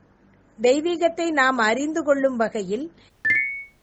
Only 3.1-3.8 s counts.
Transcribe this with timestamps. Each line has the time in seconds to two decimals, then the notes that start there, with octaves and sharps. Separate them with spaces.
3.25 A6
3.30 C7
3.35 C#7